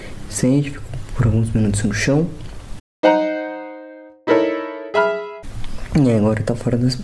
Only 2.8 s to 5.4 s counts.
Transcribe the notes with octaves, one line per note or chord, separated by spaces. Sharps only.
D#4 C5 D#5 F#5 A#5
D#4 E4 A4 A#4 C#5
G#4 E5 B5 F6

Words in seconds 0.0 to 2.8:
Sente, por alguns minutos no chão,